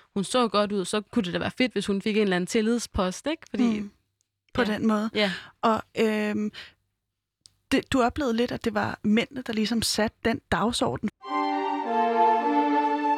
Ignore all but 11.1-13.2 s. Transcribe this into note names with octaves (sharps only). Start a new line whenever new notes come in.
D4 G4 C6
A#5
A#3 F4 A4 A5
A5
D4 A4
A5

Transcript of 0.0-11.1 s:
hun så godt ud, så kunne det da være fedt, hvis hun fik en eller anden tillidspost, ikke? Fordi, mm. På ja. den måde. Ja. Og øh, det, du oplevede lidt, at det var mændene, der ligesom satte den dagsorden.